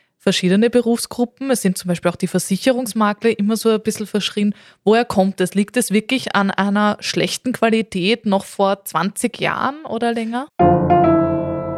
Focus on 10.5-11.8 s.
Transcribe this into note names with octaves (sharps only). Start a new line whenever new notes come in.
F#1 F2 D3 F4
F4
E4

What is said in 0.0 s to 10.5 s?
verschiedene Berufsgruppen. Es sind zum Beispiel auch die Versicherungsmakler immer so ein bisschen verschrien. Woher kommt es? Liegt es wirklich an einer schlechten Qualität noch vor 20 Jahren oder länger?